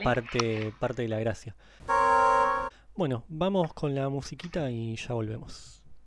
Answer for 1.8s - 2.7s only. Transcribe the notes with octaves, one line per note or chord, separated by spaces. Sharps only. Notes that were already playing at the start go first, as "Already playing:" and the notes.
C4 A#4 C#5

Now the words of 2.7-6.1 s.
Bueno, vamos con la musiquita y ya volvemos.